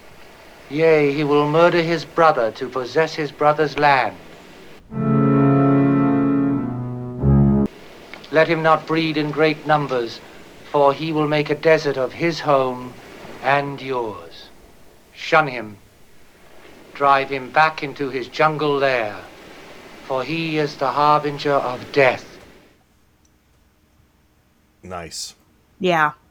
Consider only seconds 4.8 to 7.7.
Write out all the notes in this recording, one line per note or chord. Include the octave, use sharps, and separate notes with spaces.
C#3 F3 A3
B2
C#2